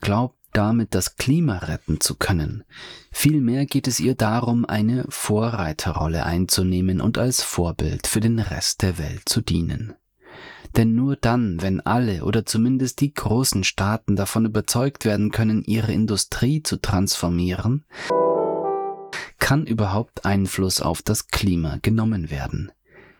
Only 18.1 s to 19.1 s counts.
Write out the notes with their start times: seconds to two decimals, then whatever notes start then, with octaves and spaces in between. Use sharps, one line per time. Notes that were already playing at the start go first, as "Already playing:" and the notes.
Already playing: F#2 E3 G3 B4
18.35 A4
18.64 G4